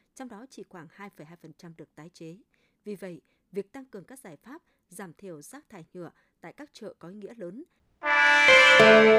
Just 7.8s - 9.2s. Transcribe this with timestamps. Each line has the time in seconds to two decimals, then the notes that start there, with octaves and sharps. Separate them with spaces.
8.05 D4 E4
8.48 C5
8.79 A3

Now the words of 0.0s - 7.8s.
trong đó chỉ khoảng 2,2% được tái chế. Vì vậy, việc tăng cường các giải pháp giảm thiểu rác thải nhựa tại các chợ có ý nghĩa lớn